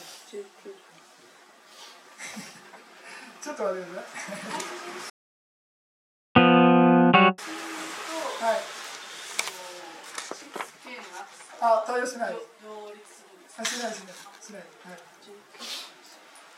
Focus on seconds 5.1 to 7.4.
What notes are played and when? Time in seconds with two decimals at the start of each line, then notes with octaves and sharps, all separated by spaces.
6.36 F3 B3
7.14 F#3 G3 F#4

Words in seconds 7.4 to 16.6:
い。は？いあ対応しない。あしないしない。しない。はい。ちょ